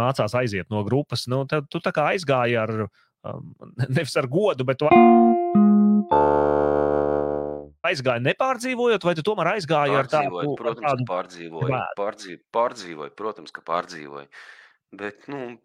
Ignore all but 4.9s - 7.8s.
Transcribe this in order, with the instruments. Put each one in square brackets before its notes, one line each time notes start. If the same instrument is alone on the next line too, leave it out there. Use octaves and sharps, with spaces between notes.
[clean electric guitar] A#3 F#5 [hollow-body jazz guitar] F4
[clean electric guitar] G#3
[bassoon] D2 [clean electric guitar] A5